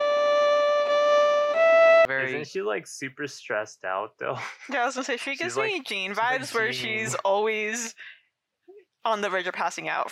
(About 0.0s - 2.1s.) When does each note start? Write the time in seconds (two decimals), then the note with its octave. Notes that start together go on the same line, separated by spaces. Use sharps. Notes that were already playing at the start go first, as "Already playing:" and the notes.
Already playing: D5
0.88 D5
1.55 E5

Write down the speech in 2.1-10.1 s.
very Isn't she like super stressed out though? Yeah, I was gonna say she She's gives like- me Jean she's like vibes where Jean. she's always on the verge of passing out